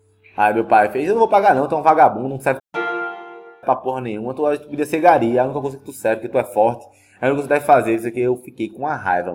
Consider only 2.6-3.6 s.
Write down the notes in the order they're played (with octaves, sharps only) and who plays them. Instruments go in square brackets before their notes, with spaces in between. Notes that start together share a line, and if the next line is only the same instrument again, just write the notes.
[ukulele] F4 G4 A#4 A5